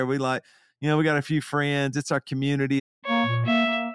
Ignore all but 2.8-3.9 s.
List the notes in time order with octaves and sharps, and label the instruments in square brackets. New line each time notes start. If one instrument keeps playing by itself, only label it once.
[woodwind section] A#3 [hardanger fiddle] C#5
[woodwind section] A#2
[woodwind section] A#3 [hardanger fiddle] E5
[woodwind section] A#3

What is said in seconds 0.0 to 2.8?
We like, you know, we got a few friends. It's our community.